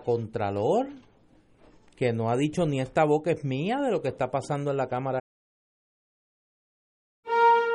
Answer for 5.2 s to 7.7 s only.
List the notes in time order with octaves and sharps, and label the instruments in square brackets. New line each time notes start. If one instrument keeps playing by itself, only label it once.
[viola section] A#4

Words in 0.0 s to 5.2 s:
Contralor? Que no ha dicho ni esta boca es mía de lo que está pasando en la Cámara